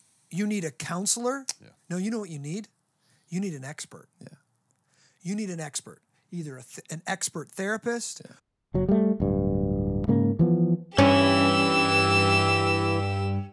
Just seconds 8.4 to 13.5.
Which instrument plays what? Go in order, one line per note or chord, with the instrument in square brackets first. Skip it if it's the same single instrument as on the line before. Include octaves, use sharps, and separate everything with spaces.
[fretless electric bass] F#1 F#3
G3 A3
D1 G2
G#2 C#3 A#3
E3 F3 B3
[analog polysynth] G2 [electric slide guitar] E3 E4 [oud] C#4 [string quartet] G4 E6